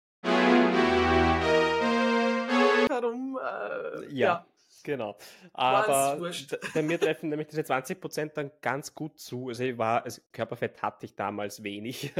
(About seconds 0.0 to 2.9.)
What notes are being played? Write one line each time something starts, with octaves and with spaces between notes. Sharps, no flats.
F#3 A3 B3 E4 F4 G#4
E2 E4 F#4 G4
A#4 D#5
A#3 C5
B3 G#4 A4 C#5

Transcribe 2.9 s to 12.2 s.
herum, äh, ja. Genau. Aber bei mir treffen nämlich diese 20 Prozent dann ganz gut zu. Also ich war, also Körperfett hatte ich damals wenig.